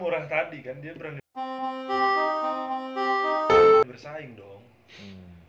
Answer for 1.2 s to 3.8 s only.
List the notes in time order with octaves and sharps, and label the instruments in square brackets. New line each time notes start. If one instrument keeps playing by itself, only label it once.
[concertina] C4
C4
G4
D#4
C4
C4
G4
D#4
[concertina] C4 [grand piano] A4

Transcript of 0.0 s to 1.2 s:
murah tadi kan dia berani